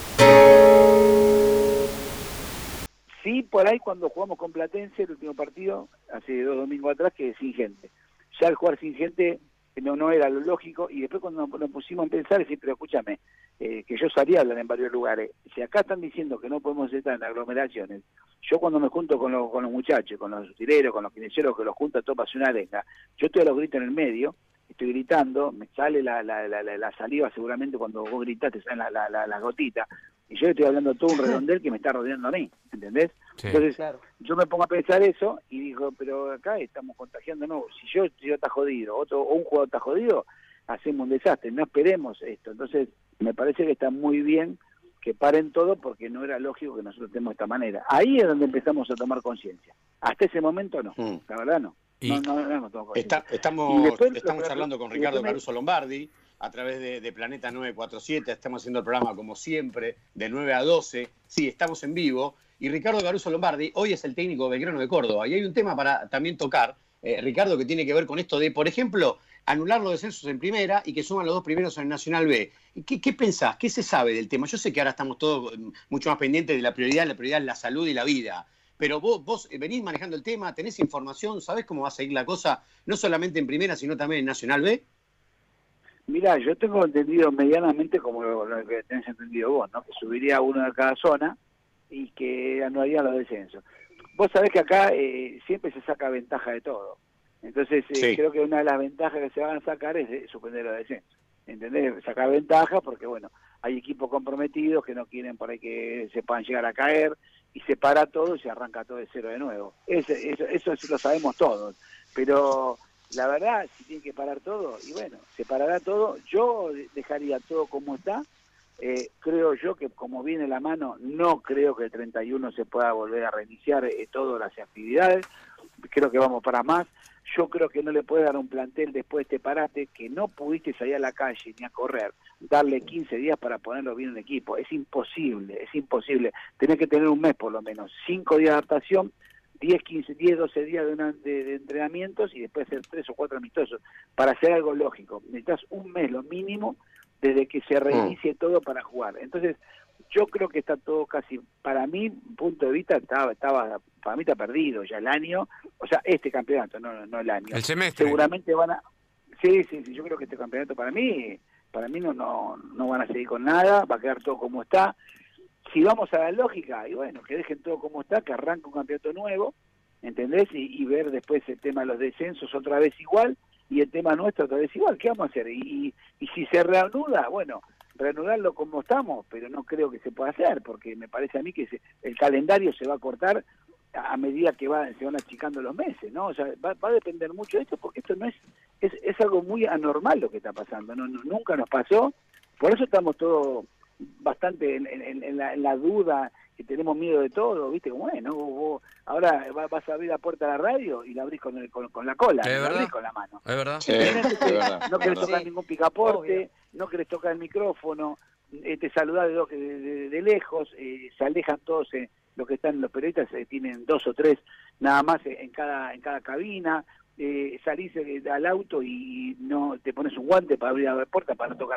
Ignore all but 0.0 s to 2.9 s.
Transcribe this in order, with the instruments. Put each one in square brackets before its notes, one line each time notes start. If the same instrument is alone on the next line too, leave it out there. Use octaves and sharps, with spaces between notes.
[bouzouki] A3 C#4 D#4 G#4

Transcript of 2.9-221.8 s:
sí, por ahí cuando jugamos con Platense, el último partido, hace dos domingos atrás, que sin gente. Ya jugar sin gente no, no era lo lógico y después cuando nos, pusimos a pensar, decir, pero escúchame, eh, que yo salía a hablar en varios lugares. Si acá están diciendo que no podemos estar en aglomeraciones, yo cuando me junto con, los con los muchachos, con los utileros, con los kineseros que los junta todo para hacer una arenga, yo estoy a los gritos en el medio, estoy gritando, me sale la, la, la, la- saliva seguramente cuando vos gritás, te salen la- la- la- las gotitas, y yo estoy hablando todo un redondel que me está rodeando a mí, ¿entendés? Sí. Entonces, Claro. yo me pongo a pensar eso y digo, pero acá estamos contagiándonos. Si yo, yo está jodido, otro, o un jugador está jodido, hacemos un desastre. No esperemos esto. Entonces, me parece que está muy bien que paren todo porque no era lógico que nosotros estemos de esta manera. Ahí es donde empezamos a tomar conciencia. Hasta ese momento no, Mm. la verdad no. Y- No, no, no hemos tomado conciencia. Está- Y estamos después- estamos charlando con y Ricardo Caruso Lombardi a través de, Planeta 947. Estamos haciendo el programa como siempre, de 9 a 12. Sí, estamos en vivo. Y Ricardo Caruso Lombardi hoy es el técnico Belgrano de Córdoba. Y hay un tema para también tocar, eh, Ricardo, que tiene que ver con esto de, por ejemplo, anular los descensos en primera y que suman los dos primeros en Nacional B. ¿Qué, qué pensás? ¿Qué se sabe del tema? Yo sé que ahora estamos todos mm, mucho más pendientes de la prioridad. La prioridad es la salud y la vida. Pero vos, vos eh, venís manejando el tema, tenés información, ¿sabés cómo va a seguir la cosa? No solamente en primera, sino también en Nacional B. Mira, yo tengo entendido medianamente como lo, lo que tenés entendido vos, ¿no? Que subiría uno de cada zona y que anularían los descensos. Vos sabés que acá eh, siempre se saca ventaja de todo. Entonces, eh, Sí. creo que una de las ventajas que se van a sacar es de suspender los descensos. ¿Entendés? Sacar ventaja porque, bueno, hay equipos comprometidos que no quieren por ahí que se puedan llegar a caer y se para todo y se arranca todo de cero de nuevo. Eso, eso sí lo sabemos todos. Pero la verdad, si tiene que parar todo, y bueno, se parará todo. Yo de- dejaría todo como está. Eh, creo yo que como viene la mano, no creo que el 31 se pueda volver a reiniciar eh, todas las actividades. Creo que vamos para más. Yo creo que no le puede dar un plantel después de este parate que no pudiste salir a la calle ni a correr, darle 15 días para ponerlo bien en equipo. Es imposible, es imposible. Tenés que tener un mes por lo menos, 5 días de adaptación, 10, 15, 10, 12 días de, una- de- de entrenamientos y después hacer 3 o 4 amistosos para hacer algo lógico. Necesitas un mes lo mínimo desde que se reinicie todo para jugar. Entonces, yo creo que está todo casi, para mi punto de vista, estaba, estaba para mí está perdido ya el año, o sea, este campeonato, no, no, no el año. El semestre. Seguramente van a, sí, sí, sí, yo creo que este campeonato para mí, para mí no, no, no van a seguir con nada, va a quedar todo como está. Si vamos a la lógica, y bueno, que dejen todo como está, que arranque un campeonato nuevo, ¿entendés? Y, ver después el tema de los descensos otra vez igual y el tema nuestro otra vez igual. ¿Qué vamos a hacer? Y, y, si se reanuda, bueno, reanudarlo como estamos, pero no creo que se pueda hacer, porque me parece a mí que el calendario se va a cortar a medida que va, se van achicando los meses, ¿no? O sea, va, a depender mucho de esto, porque esto no es, es, es algo muy anormal lo que está pasando, no, nunca nos pasó, por eso estamos todos bastante en, la, duda, que tenemos miedo de todo, ¿viste? Bueno, vos, ahora vas a abrir la puerta de la radio y la abrís con, con, la cola, no la abrís con la mano. Es verdad. no querés tocar ningún picaporte, no querés tocar el micrófono, eh, te saludás de, de, lejos, eh, se alejan todos, eh, los que están, los periodistas tienen dos o tres nada más en cada, en cada cabina, eh, salís al auto y no te pones un guante para abrir la puerta para no tocar